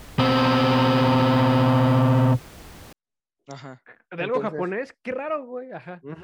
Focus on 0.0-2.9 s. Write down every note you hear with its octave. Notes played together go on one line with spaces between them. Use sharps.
B2 C4